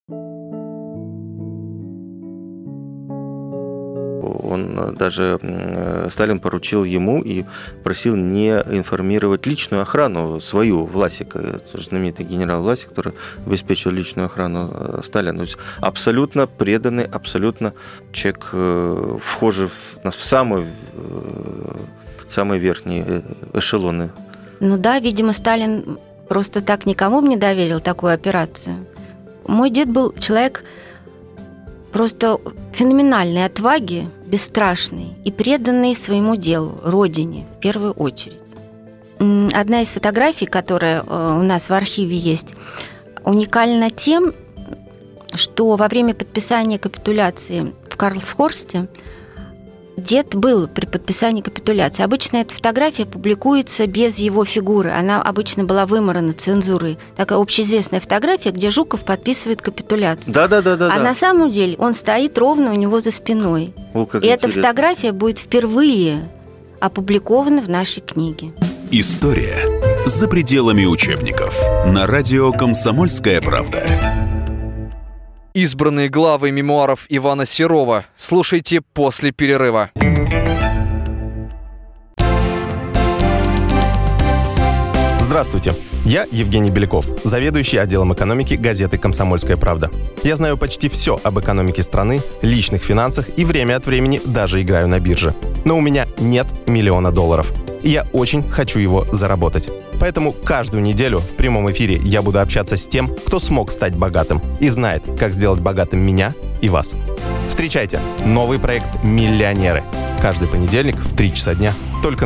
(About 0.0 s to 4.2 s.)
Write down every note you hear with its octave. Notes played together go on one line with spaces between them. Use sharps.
E3 A3 D4 A4 E5
E3 A3 D4 A4 E5
G#2 E3 A3 E4
G#2 E3 A3 E4
F#3 C#4 E4
F#3 C#4 E4
C#3 G#3 C#4
C#3 G#3 C#4
B2 F#3 C#4 G#4 C#5
B2 F#3 C#4 G#4 C#5